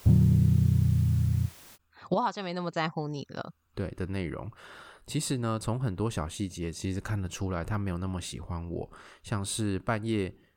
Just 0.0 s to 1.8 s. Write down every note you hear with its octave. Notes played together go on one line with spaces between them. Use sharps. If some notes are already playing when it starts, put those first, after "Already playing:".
F2 A#2 D3 F#3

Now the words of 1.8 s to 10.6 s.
我好像没那么在乎你了，对的内容。其实呢，从很多小细节其实看得出来，他没有那么喜欢我，像是半夜。